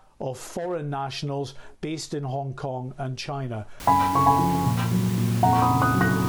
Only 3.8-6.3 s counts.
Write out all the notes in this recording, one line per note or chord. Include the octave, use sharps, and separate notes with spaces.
F#2 G#5 B5
C#3 C#6
G#5 B5
F3
A#2
F#3
A#2
F2 F#5 A#5
C#6
B5 D#6
C#3
D#6 F#6
F#3
F#6 A#6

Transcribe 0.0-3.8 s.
of foreign nationals based in Hong Kong and China.